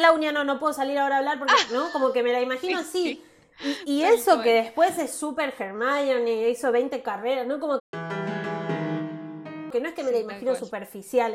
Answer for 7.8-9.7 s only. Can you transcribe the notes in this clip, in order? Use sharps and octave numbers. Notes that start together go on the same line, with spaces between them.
E3
G3
G#3
E3
D#3
D#4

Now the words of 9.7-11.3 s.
que no es que me la Sí, tal imagino superficial